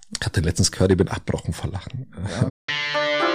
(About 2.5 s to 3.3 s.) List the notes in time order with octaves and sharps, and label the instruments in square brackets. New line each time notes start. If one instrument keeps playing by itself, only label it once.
[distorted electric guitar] D3
[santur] D4
F3 E4 G4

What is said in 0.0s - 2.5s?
Ich hatte letztens gehört, ich bin abgebrochen vor Lachen. Ja.